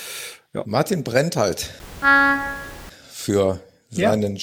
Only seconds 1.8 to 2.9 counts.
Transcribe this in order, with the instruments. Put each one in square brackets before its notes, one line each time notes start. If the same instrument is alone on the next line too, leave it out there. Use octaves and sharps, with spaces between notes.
[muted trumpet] C#4